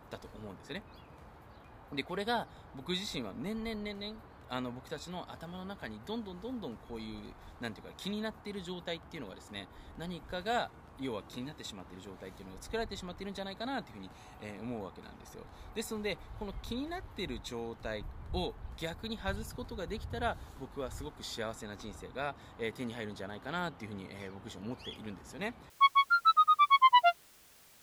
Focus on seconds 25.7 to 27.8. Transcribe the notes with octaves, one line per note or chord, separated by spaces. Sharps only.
C#6
C#6
F6
E6
D#6
D#6
D6
C#6
C6
B5
F5